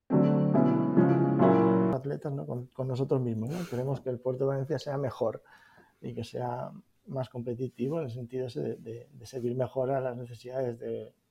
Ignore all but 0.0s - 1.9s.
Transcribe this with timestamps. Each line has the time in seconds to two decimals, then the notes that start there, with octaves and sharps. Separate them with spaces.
0.10 D3 F#3 A3 C4
0.54 B2 G#3 C#4 E4
0.97 C#3 F3 G#3 C#4
1.39 A#2 F#3 A#3 C#4 E4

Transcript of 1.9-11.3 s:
atletas ¿no? con, con, nosotros mismos. ¿no? Queremos que el puerto de Valencia sea mejor y que sea más competitivo en el sentido de, de, de servir mejor a las necesidades de,